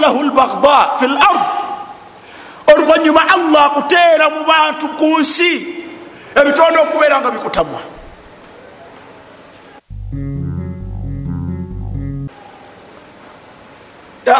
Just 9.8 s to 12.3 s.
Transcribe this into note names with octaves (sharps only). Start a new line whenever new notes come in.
G1
C#3
F2
F#3
G1
C#3
F2
F#3
G1
C#3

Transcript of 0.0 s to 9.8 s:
lahu lbagda fi lard oluvanyuma allah akuteera mu bantu ku nsi ebitonde okubeera nga bikutamwa